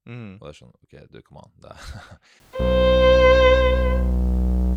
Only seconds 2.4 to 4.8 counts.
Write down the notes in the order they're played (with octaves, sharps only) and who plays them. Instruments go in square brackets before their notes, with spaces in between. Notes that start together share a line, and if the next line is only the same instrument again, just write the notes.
[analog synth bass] B1 [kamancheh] C5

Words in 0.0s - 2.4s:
Mm, Og det er sånn OK, du, come on. Det er,